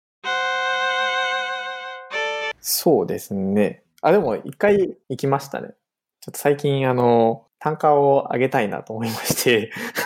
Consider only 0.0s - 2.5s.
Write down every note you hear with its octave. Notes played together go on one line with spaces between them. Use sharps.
C5 F#5
A4 D5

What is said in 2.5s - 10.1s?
そうですね。あ、でも一回行きましたね。ちょっと最近あの、単価を上げたいなと思いまして、